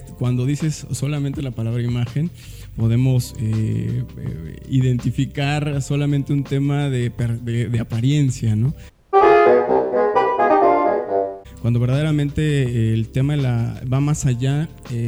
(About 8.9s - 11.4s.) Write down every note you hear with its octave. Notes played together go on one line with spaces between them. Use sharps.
G4
C2 F4 G#4
B2 G#3
C2
B2 G#3
C2 G4 B4
B2 G#3 F4 G#4
D#4 G4
C2 D4 F4
B2 G#3
G2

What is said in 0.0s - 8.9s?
cuando dices solamente la palabra imagen, podemos identificar solamente un tema de, de, apariencia, ¿no?